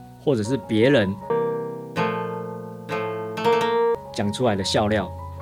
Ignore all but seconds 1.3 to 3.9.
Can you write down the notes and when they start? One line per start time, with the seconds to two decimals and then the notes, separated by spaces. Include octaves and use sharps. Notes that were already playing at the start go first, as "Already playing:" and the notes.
Already playing: C3 E3 G3 A#3
1.96 A#2 F3 A3
2.89 A2 F3 A3
3.37 A3
3.45 A#3
3.52 A3
3.61 A#3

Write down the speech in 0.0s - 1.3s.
或者是别人